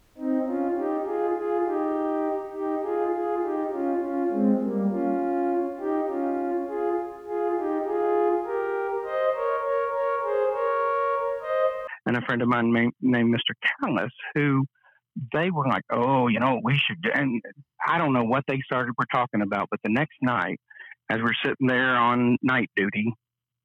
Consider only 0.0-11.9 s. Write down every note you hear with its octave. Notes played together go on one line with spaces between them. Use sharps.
C4 D#4
C#4 F4
D#4 G4
F4 G#4
F4 G#4
D#4 G4
D#4 G4
F4 G#4
F4 G#4
D#4 G4
C#4 F4
C#4 F4
G#3 C4
G3 A#3
C#4 F4
D#4 G4
C#4 F4
F4 G#4
F4 G#4
D#4 G4
F4 G#4
G4 A#4
C5 D#5
A#4 C#5
A#4 C#5
A#4 C#5
G#4 C5
A#4 C#5
C5 D#5